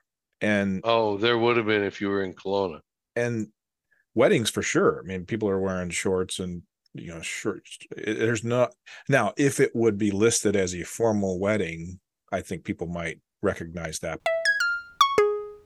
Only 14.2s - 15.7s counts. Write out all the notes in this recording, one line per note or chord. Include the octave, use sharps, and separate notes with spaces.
E5
G#6
F6
C#6
G#4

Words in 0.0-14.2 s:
And oh, there would have been if you were in Kelowna. And weddings for sure. I mean, people are wearing shorts and you know shorts. There's not now if it would be listed as a formal wedding, I think people might recognize that.